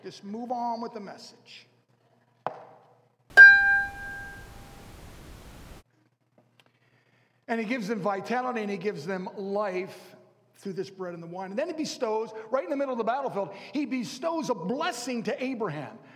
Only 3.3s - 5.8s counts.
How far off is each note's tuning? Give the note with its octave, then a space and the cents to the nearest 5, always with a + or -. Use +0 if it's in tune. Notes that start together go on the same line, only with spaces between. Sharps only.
G5 +30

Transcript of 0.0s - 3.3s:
Just move on with the message.